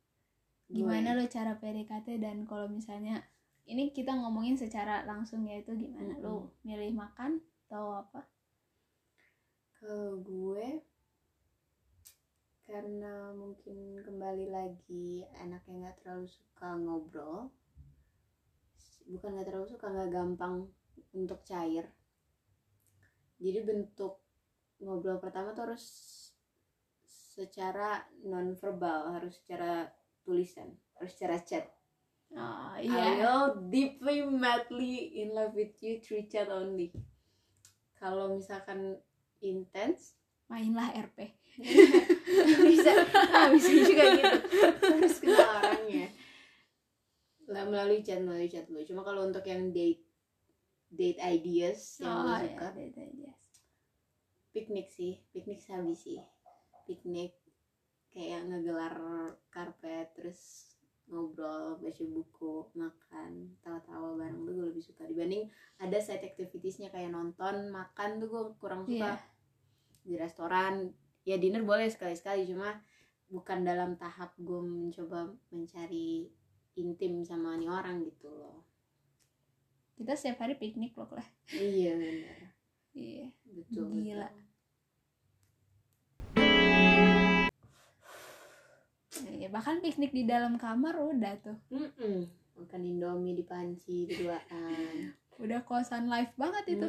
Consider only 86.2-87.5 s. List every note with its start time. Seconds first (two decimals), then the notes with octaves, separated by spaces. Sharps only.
86.37 F#3 A3 C4 D4 E4 G#4